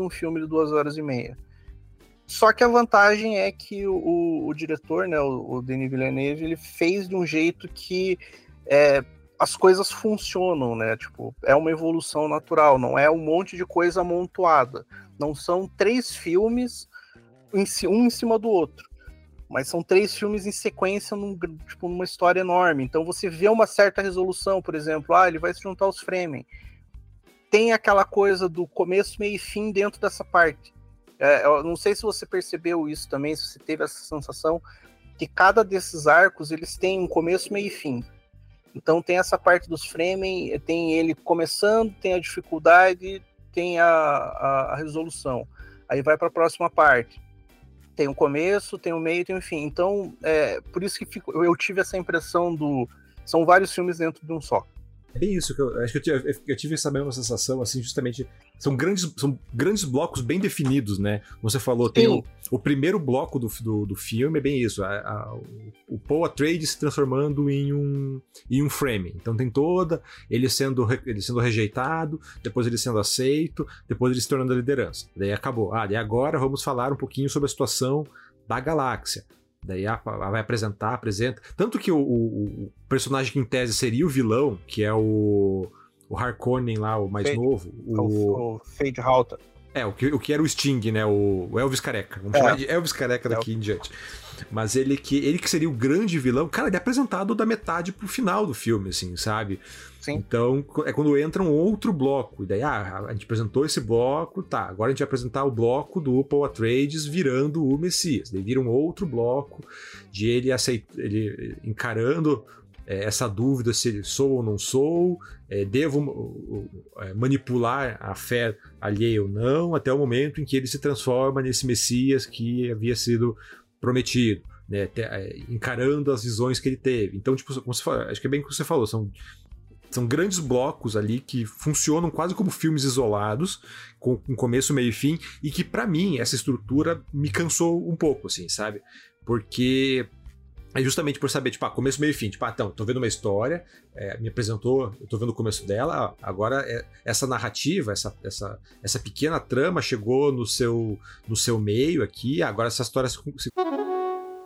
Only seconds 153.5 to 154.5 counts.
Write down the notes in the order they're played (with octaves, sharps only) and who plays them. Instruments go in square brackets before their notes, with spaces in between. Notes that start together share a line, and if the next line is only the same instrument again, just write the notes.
[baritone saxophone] F#4
E4
C#4
G#4
F#4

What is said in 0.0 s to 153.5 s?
um filme de duas horas e meia. Só que a vantagem é que o, o, o diretor, né, o, o, Denis Villeneuve, ele fez de um jeito que é, as coisas funcionam, né? Tipo, é uma evolução natural, não é um monte de coisa amontoada. Não são três filmes um em cima do outro. Mas são três filmes em sequência num, tipo, numa história enorme. Então você vê uma certa resolução, por exemplo, ah, ele vai se juntar aos Fremen. Tem aquela coisa do começo, meio e fim dentro dessa parte. É, eu não sei se você percebeu isso também, se você teve essa sensação, que cada desses arcos eles têm um começo, meio e fim. Então tem essa parte dos Fremen, tem ele começando, tem a dificuldade, tem a, a, a resolução. Aí vai para a próxima parte. Tem o começo, tem o meio, tem o fim. Então, é, por isso que fico, eu tive essa impressão do. São vários filmes dentro de um só. É bem isso que eu acho que eu tive, eu tive essa mesma sensação, assim, justamente. São grandes, são grandes blocos bem definidos, né? Você falou, tem o, o, primeiro bloco do, do, do, filme, é bem isso. A, a, o Paul Atreides se transformando em um, em um frame. Então tem toda. Ele sendo, ele sendo rejeitado, depois ele sendo aceito, depois ele se tornando a liderança. Daí acabou. Ah, e agora vamos falar um pouquinho sobre a situação da galáxia. Daí vai apresentar, apresenta. Tanto que o, o, personagem que em tese seria o vilão, que é o, o Harkonnen lá, o mais Fade, novo. O, o Fade Halter. É, o que, o que era o Sting, né? O, o Elvis Careca. Vamos é. chamar de Elvis Careca daqui é. em diante. Mas ele que, ele que seria o grande vilão, cara, ele é apresentado da metade pro final do filme, assim, sabe? Sim. Então, é quando entra um outro bloco. E daí, ah, a gente apresentou esse bloco, tá. Agora a gente vai apresentar o bloco do Paul Atreides virando o Messias. Daí vira um outro bloco de ele, aceit ele encarando é, essa dúvida se sou ou não sou, é, devo é, manipular a fé alheia ou não, até o momento em que ele se transforma nesse Messias que havia sido prometido, né, é, encarando as visões que ele teve. Então, tipo, como você fala, acho que é bem o que você falou, são são grandes blocos ali que funcionam quase como filmes isolados, com um começo, meio e fim, e que para mim essa estrutura me cansou um pouco, assim, sabe? Porque é justamente por saber, tipo, ah, começo, meio e fim. Tipo, ah, então, tô vendo uma história, é, me apresentou, eu tô vendo o começo dela, agora é, essa narrativa, essa, essa, essa pequena trama chegou no seu, no seu meio aqui, agora essa história se, se